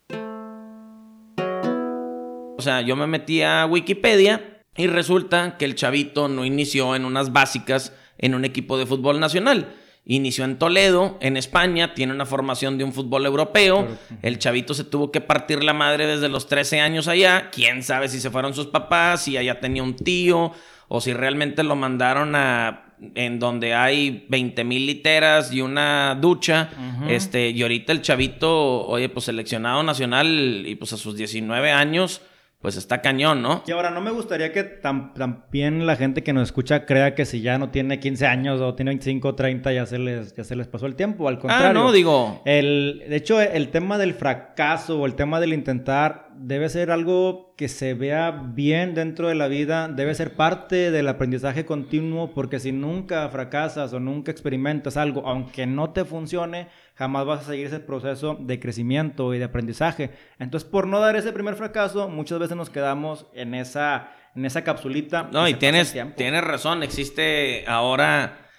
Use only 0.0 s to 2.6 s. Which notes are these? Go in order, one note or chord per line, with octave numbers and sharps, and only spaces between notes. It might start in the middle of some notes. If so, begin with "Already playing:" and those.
A3 C5
F#3 G#4 A#4 D#5
B3 E4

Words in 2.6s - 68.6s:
O sea, yo me metí a Wikipedia y resulta que el chavito no inició en unas básicas en un equipo de fútbol nacional. Inició en Toledo, en España, tiene una formación de un fútbol europeo. El chavito se tuvo que partir la madre desde los 13 años allá. Quién sabe si se fueron sus papás, si allá tenía un tío, o si realmente lo mandaron a en donde hay 20 mil literas y una ducha. Este, y ahorita el chavito, oye, pues seleccionado nacional y pues a sus 19 años pues está cañón, ¿no? Y ahora, no me gustaría que también la gente que nos escucha crea que si ya no tiene 15 años o tiene 25 o 30 ya se les, ya se les pasó el tiempo. Al contrario. Ah, no, digo. El, de hecho, el tema del fracaso o el tema del intentar debe ser algo que se vea bien dentro de la vida, debe ser parte del aprendizaje continuo, porque si nunca fracasas o nunca experimentas algo, aunque no te funcione, jamás vas a seguir ese proceso de crecimiento y de aprendizaje. Entonces, por no dar ese primer fracaso, muchas veces nos quedamos en esa, en esa capsulita. No, y, tienes, tienes razón, existe ahora...